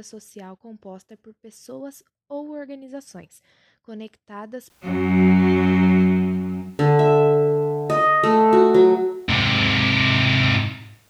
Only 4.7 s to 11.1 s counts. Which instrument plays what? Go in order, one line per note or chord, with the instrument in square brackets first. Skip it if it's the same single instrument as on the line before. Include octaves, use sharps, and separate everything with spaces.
[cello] F#2 F#3
[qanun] D3
E5
D#5
A3
F#4
F#3
[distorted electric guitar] G#2 C3